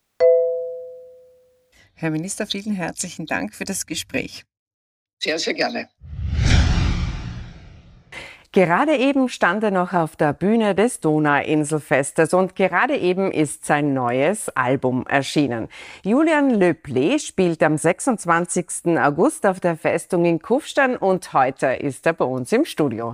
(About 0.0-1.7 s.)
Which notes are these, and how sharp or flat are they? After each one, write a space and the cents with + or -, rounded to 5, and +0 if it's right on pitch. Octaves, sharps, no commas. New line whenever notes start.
B4 +40 E5 +5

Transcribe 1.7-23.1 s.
Herr Minister, vielen herzlichen Dank für das Gespräch. Sehr, sehr gerne. Gerade eben stand er noch auf der Bühne des Donauinselfestes und gerade eben ist sein neues Album erschienen. Julian Löble spielt am 26. August auf der Festung in Kufstein und heute ist er bei uns im Studio.